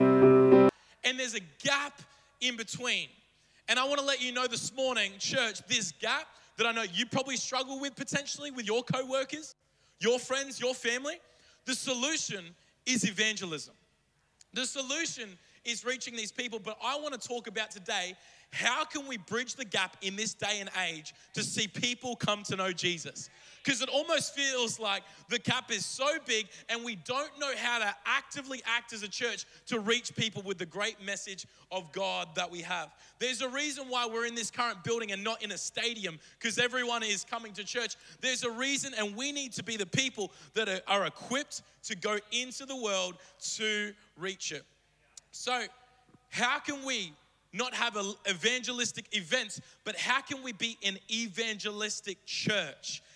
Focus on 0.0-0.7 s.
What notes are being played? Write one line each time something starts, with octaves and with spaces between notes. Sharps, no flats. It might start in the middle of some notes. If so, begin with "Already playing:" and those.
Already playing: C3 G3 C4
C3
G3 C4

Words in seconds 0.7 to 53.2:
And there's a gap in between. And I want to let you know this morning, church, this gap that I know you probably struggle with potentially with your co workers, your friends, your family, the solution is evangelism. The solution is reaching these people, but I want to talk about today how can we bridge the gap in this day and age to see people come to know Jesus? Because it almost feels like the gap is so big and we don't know how to actively act as a church to reach people with the great message of God that we have. There's a reason why we're in this current building and not in a stadium because everyone is coming to church. There's a reason, and we need to be the people that are, are equipped to go into the world to reach it. So, how can we not have evangelistic events, but how can we be an evangelistic church?